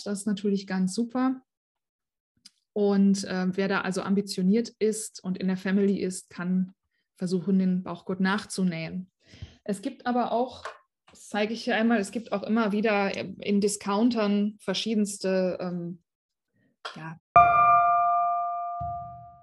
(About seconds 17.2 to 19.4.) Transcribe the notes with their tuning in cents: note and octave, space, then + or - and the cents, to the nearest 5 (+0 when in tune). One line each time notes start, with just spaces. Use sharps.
F5 +0 D6 +25